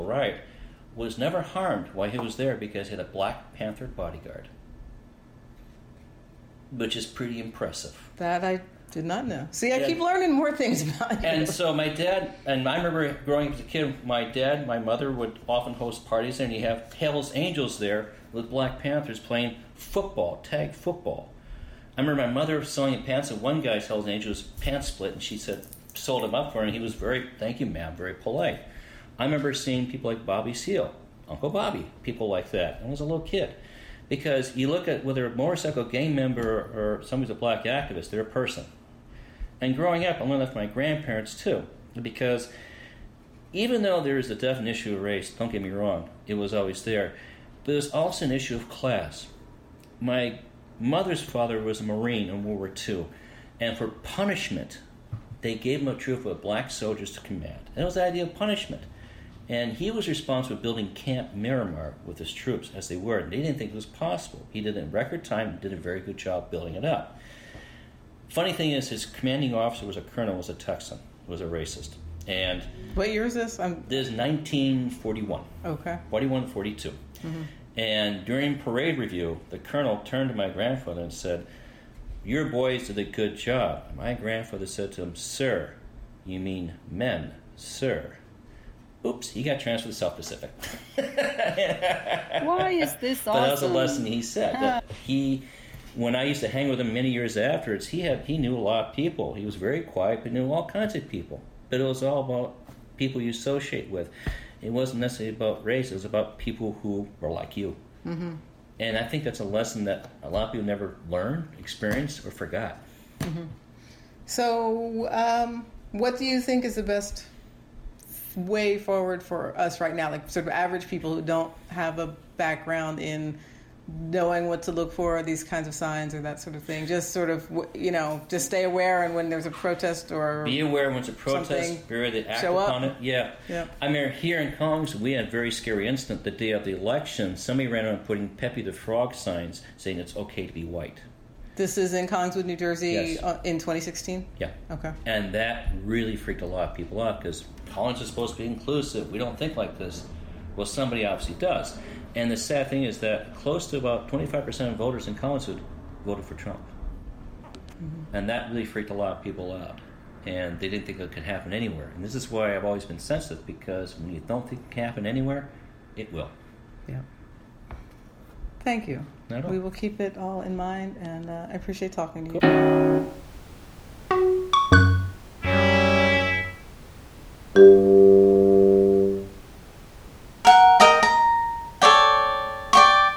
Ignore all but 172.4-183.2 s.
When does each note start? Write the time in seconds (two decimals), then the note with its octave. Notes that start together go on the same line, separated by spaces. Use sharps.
172.43 D#3 C#4 F#4
174.11 F#4
174.53 C#6
174.72 F#2 C#6 F#6
175.44 F#2 G3 C#4 E4
177.56 G2 G4
180.45 A#4 F#5
180.80 A#4 D#5 G5 A#5
181.03 A#5
181.82 A4 C#5 D5 G5
182.73 D5 G5 C#6